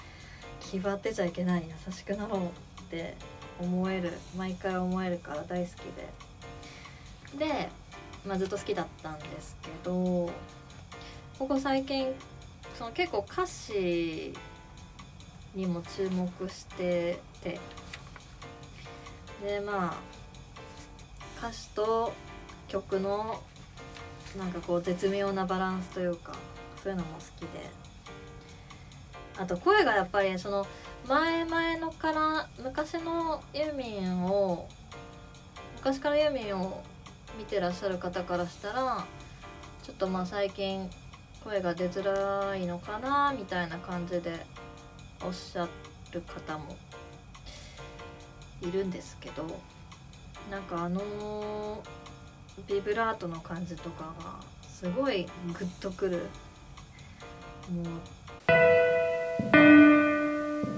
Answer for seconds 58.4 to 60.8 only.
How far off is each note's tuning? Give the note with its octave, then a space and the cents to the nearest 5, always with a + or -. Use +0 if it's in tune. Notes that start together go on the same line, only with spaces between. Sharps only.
B4 +0 E5 +10
D4 +25 D#5 +35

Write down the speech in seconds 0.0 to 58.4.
気張ってちゃいけない優しくなろうって思える毎回思えるから大好きで。で、まあ、ずっと好きだったんですけどここ最近その結構歌詞にも注目してて。でまあ歌詞と曲のなんかこう絶妙なバランスというかそういうのも好きで。あと声がやっぱりその前々のから昔のユーミンを昔からユーミンを見てらっしゃる方からしたらちょっとまあ最近声が出づらいのかなみたいな感じでおっしゃる方もいるんですけどなんかあのビブラートの感じとかがすごいグッとくるもう